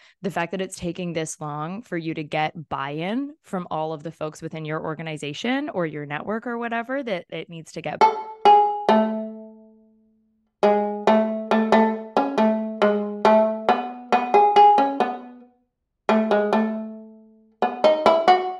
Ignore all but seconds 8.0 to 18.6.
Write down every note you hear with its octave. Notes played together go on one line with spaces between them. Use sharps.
A4
G#4
A3
G#3
A3
A3
A3
C#4
A3
G#3
A3
B3
B3
G#4
G#4
C#4
B3
A3
G#3
A3
B3
D#4
E4
F#4